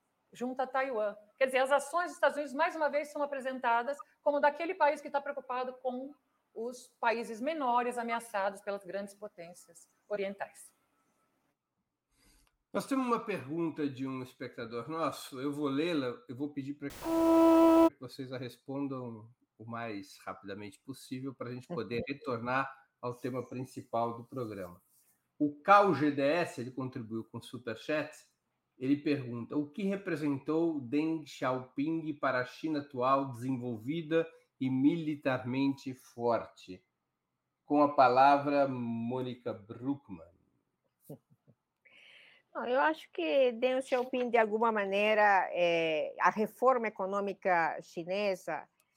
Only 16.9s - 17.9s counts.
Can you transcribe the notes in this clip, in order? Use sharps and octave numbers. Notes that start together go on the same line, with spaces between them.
E4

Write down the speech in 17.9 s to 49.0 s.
que vocês a respondam o mais rapidamente possível para a gente poder retornar ao tema principal do programa. O Cal GDS, ele contribuiu com superchat, ele pergunta: o que representou Deng Xiaoping para a China atual desenvolvida e militarmente forte? Com a palavra, Mônica Bruckmann. eu acho que Deng Xiaoping, de alguma maneira, é, a reforma econômica chinesa